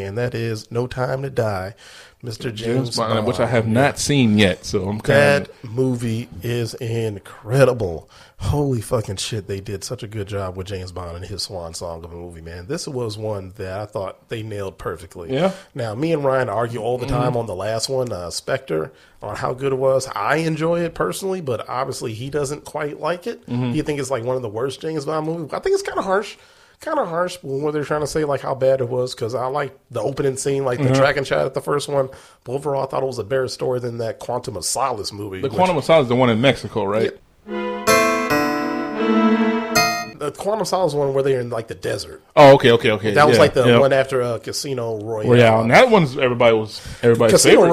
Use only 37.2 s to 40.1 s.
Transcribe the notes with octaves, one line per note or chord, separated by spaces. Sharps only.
G#3 F4 B4
A3 B3 E4 A4 C5
D3
A3 A#3 E4
D#5 F5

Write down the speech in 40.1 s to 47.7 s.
the Quantum of Solace one where they're in like the desert. Oh, okay, okay, okay. That was like the yeah. one after uh, Casino Royale. Royale. And that one's everybody was everybody's Casino favorite.